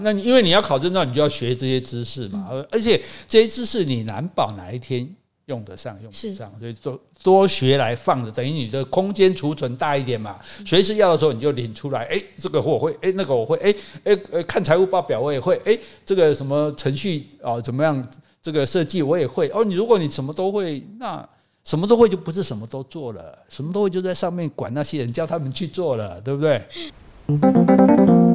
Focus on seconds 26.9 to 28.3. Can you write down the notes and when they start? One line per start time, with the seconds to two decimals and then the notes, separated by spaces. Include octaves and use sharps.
27.29 D3
27.43 G3 C4
27.55 F3 A#3
27.68 G3 C4
27.78 G3 C4
27.88 A#3 D4
27.98 G3 C4
28.07 F3 A#3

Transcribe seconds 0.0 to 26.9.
那你因为你要考证照，你就要学这些知识嘛。而且这些知识你难保哪一天用得上，用不上，所以多多学来放着，等于你的空间储存大一点嘛。随时要的时候你就领出来。哎，这个我会，哎，那个我会，哎哎呃，看财务报表我也会，哎，这个什么程序哦怎么样，这个设计我也会。哦，你如果你什么都会，那。什么都会就不是什么都做了，什么都会就在上面管那些人，叫他们去做了，对不对？